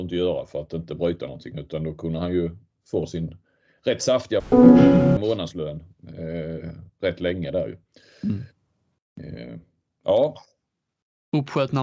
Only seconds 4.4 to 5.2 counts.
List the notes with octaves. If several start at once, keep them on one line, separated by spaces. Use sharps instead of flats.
B3
F3 C#4
C#3
F3